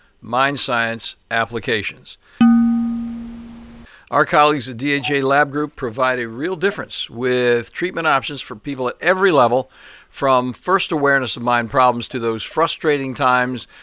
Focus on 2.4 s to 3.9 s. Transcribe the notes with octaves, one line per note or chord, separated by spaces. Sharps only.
A#3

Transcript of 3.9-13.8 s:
Our colleagues at DHA Lab Group provide a real difference with treatment options for people at every level, from first awareness of mind problems to those frustrating times